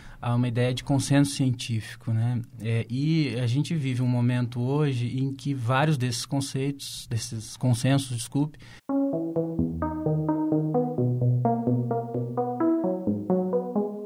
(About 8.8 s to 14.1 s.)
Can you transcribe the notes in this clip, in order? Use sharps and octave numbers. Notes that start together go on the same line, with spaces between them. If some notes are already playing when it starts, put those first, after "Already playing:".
C#4
E3
E3
E2
D#4
D#3
D#4
D#3
B3
B2
B2
A#3
B2
A#3
B2
B3
E4
F#3
G#2
F#3
B3
G#3